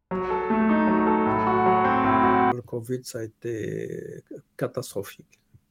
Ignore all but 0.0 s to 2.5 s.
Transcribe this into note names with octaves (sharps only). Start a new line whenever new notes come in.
F#3
A4
A3
D#4
F#3
A4
A2
F#4
F#3
C4
A2
F#4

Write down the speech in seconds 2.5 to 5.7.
le Covid, ça a été catastrophique.